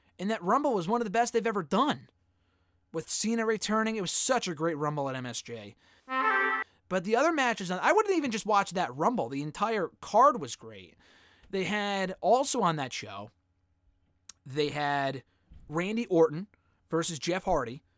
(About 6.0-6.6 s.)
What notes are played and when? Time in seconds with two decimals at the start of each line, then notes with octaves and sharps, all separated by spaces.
6.10 C4
6.22 A4
6.31 G4